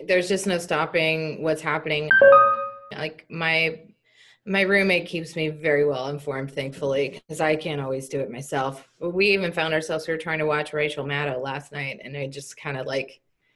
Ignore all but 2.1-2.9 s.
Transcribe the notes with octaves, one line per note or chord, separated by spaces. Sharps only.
G6
C#5
D#6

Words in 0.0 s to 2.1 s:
There's just no stopping what's happening.